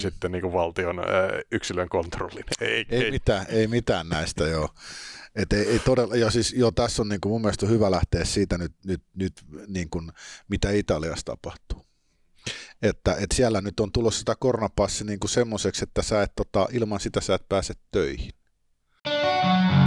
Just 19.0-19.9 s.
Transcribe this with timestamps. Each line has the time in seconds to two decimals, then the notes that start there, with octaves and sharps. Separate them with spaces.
19.06 D4
19.23 F#4
19.44 F#3
19.70 F#2 C#3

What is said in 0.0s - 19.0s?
sitten niin kuin valtion yksilön kontrollin. Ei, ei, ei. Mitään, ei mitään näistä joo. Et ei, ei todella, ja siis jo tässä on niin kuin mun mielestä hyvä lähteä siitä nyt, nyt, nyt niin kuin, mitä Italiassa tapahtuu. Että, että siellä nyt on tulossa sitä koronapassi niin kuin semmoiseksi, että sä et, tota, ilman sitä sä et pääse töihin.